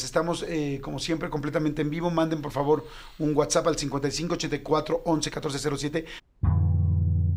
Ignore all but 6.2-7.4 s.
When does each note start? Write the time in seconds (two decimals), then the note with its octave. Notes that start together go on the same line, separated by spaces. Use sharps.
6.43 F2 A2 D3 E3